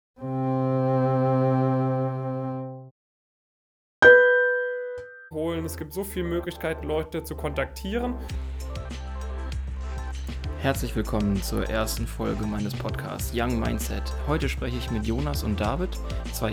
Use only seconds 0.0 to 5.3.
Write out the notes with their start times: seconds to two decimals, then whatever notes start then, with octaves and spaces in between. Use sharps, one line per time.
0.20 C3 C4
4.02 B4 G6